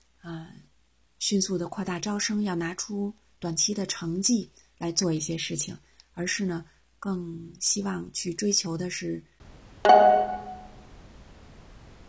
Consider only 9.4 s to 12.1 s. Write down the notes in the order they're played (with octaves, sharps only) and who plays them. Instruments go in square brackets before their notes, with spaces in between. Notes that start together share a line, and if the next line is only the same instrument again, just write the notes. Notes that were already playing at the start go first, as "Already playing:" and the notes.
[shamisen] G#3 F#5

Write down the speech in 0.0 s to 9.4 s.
嗯迅速的扩大招生，要拿出短期的成绩来做一些事情，而是呢，更希望去追求的是